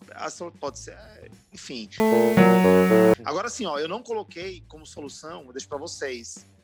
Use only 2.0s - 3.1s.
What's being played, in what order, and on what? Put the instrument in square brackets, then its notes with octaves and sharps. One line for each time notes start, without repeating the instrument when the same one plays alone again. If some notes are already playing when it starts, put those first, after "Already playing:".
Already playing: [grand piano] A3
[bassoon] A#2
[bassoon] A#2 [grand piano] F#3
[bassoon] F#2
A2